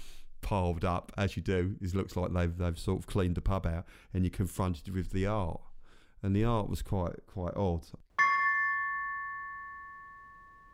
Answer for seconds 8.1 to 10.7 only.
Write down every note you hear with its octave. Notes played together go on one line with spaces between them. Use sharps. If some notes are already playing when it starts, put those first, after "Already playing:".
C#6 A6 C7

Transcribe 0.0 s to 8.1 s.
piled up, as you do. It looks like they've they've sort of cleaned the pub out, and you're confronted with the art. And the art was quite quite odd.